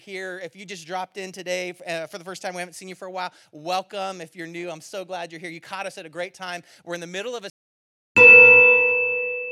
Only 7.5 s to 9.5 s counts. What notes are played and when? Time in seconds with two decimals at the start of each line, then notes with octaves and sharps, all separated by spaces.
8.16 A#4 B4 E7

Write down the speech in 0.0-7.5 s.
here. If you just dropped in today uh, for the first time, we haven't seen you for a while, welcome. If you're new, I'm so glad you're here. You caught us at a great time. We're in the middle of a